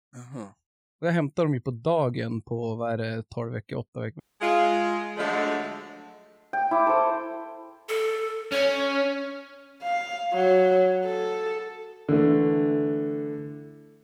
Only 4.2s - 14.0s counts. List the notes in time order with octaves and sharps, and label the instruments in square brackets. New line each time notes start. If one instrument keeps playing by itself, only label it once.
[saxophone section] G#3 F4
D3 F3 F#3 G#3 A3 A4
[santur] G5
E4 D6
A4 C5
[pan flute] A4
[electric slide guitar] C#4 [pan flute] C#5
[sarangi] F5
F#3
A4
[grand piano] D3 E3 A3